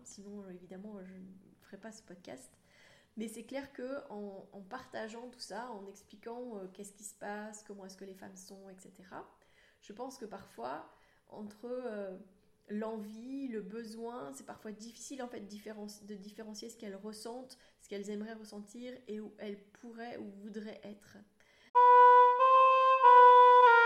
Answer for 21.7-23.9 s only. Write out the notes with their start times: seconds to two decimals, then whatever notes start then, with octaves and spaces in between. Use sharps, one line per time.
21.75 B4
22.40 C5
23.03 B4
23.62 B4
23.67 A#4